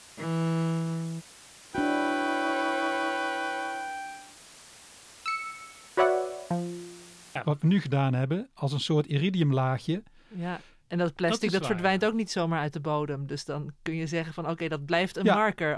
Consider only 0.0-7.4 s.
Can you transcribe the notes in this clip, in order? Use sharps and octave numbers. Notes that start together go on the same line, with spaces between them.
E3
D4 E4 F#4 B4 C#5 G5
E6 C#7
F#4 B4 C#5 D5 E5 F#5
F3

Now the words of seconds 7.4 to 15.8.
Doen, wat we nu gedaan hebben, als een soort iridiumlaagje. Ja. En dat plastic dat, dat verdwijnt ook niet zomaar uit de bodem. Dus dan kun je zeggen van oké, dat blijft een ja, marker.